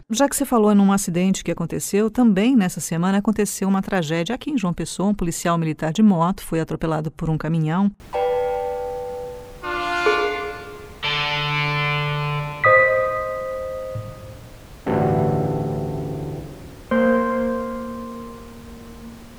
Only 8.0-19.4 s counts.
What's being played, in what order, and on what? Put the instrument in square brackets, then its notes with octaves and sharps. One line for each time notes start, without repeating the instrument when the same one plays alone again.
[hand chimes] B4 D5 G5 A5 B5
[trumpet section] D4 F4
[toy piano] G#4
[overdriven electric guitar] D3 D4
[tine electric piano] C5 D#5 D#6 B6
[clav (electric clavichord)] A1 D2 G2 E3
[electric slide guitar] A#3 C5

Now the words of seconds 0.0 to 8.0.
Já que você falou num acidente que aconteceu, também nessa semana aconteceu uma tragédia aqui em João Pessoa. Um policial militar de moto foi atropelado por um caminhão.